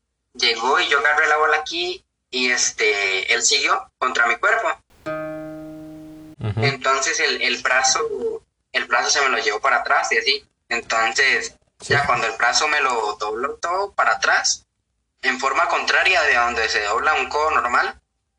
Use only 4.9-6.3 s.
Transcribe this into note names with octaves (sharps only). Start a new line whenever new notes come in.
D#3